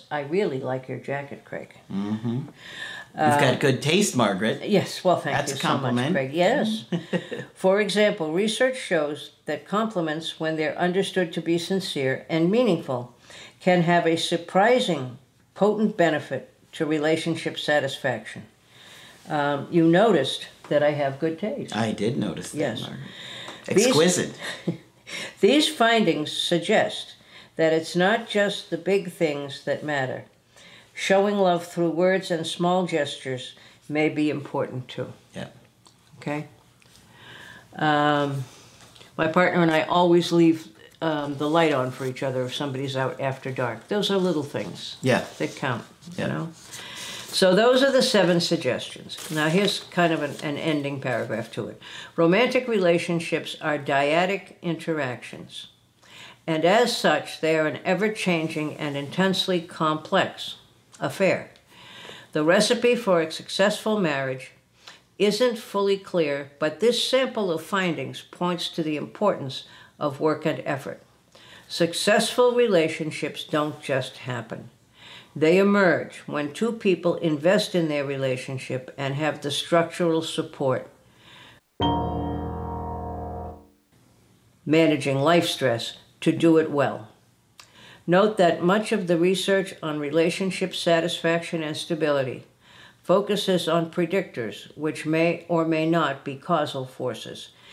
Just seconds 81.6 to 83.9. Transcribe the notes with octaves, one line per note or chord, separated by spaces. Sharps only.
E1 A#1 A#5 G7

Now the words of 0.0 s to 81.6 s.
I really like your jacket, Craig. You've got good taste, Margaret. Yes, well, thank That's you a so much, compliment. Craig. Yes. For example, research shows that compliments, when they're understood to be sincere and meaningful, can have a surprising, potent benefit to relationship satisfaction. Um, you noticed that I have good taste. I did notice that, Yes. Margaret. These- Exquisite. These findings suggest that it's not just the big things that matter. Showing love through words and small gestures may be important too. Yeah. Okay. Um, my partner and I always leave um, the light on for each other if somebody's out after dark. Those are little things Yeah. that count. Yeah. You know. So those are the seven suggestions. Now here's kind of an, an ending paragraph to it. Romantic relationships are dyadic interactions, and as such, they are an ever-changing and intensely complex affair. The recipe for a successful marriage isn't fully clear, but this sample of findings points to the importance of work and effort. Successful relationships don't just happen. They emerge when two people invest in their relationship and have the structural support,